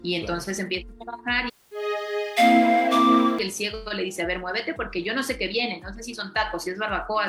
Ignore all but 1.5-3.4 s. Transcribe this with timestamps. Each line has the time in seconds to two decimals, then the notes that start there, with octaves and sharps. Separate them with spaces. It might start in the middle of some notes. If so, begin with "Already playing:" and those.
1.70 G#4 D#5
2.37 A#3 C4 E4 F5
2.91 D6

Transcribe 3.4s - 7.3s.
y el ciego le dice, a ver, muévete porque yo no sé qué viene, no sé si son tacos, si es barbacoa,